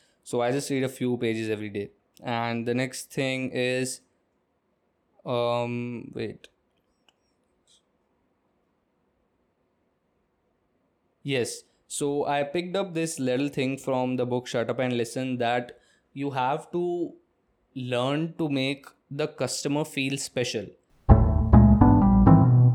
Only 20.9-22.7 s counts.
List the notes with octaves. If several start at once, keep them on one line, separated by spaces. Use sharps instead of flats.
G1 D#2 A2 A3
C#2 A#2 G#3 A3
A1 G#2 B3 D4
A#1 G3
G#2 D#3 E3 C4
B2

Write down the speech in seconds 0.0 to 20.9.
So I just read a few pages every day. And the next thing is, um, wait. Yes. So I picked up this little thing from the book Shut Up and Listen that you have to learn to make the customer feel special,